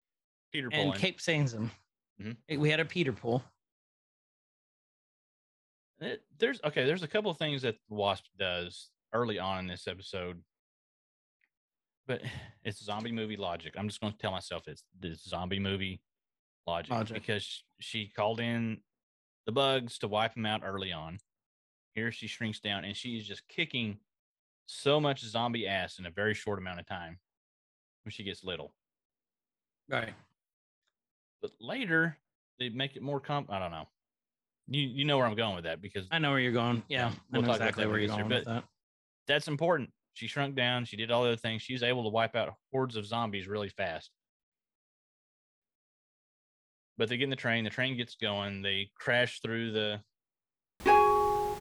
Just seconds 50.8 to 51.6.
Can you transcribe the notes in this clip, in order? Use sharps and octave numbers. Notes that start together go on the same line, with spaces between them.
F#4 G#4 G#5